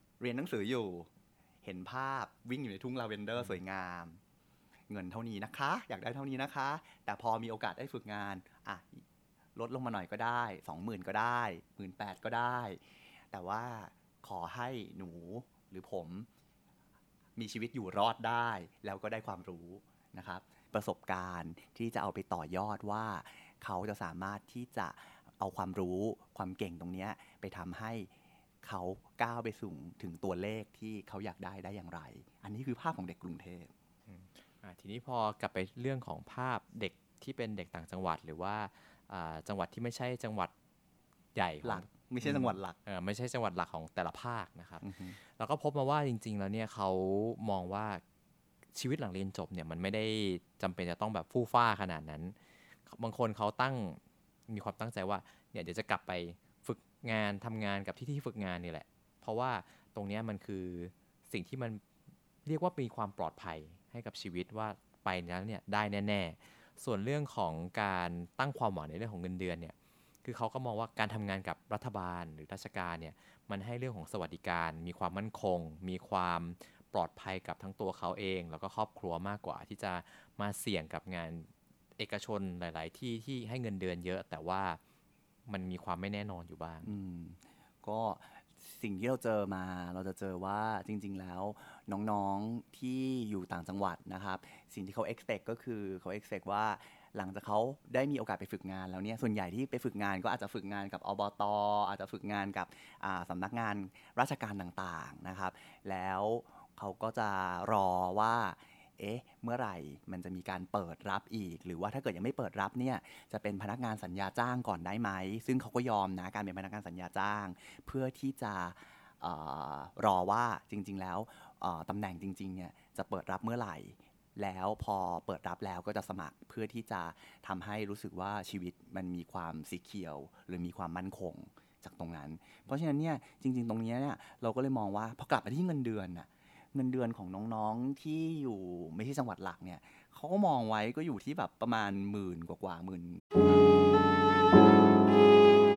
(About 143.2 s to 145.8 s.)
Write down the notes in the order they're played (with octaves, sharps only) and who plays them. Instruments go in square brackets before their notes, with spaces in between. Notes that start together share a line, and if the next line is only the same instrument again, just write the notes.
[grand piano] F#2 D3 G#3 [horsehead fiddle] G#4
[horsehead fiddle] A4
[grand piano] G#2 F#3 C#4 E4 G#4
[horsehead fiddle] G#4